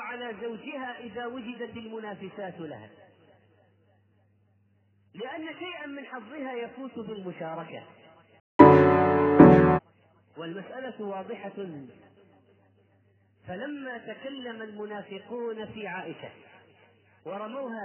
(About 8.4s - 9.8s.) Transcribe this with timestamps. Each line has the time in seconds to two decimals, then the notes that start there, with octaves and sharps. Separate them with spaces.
8.59 F#2 D3 F#3 B5
9.39 E2 D3 F#3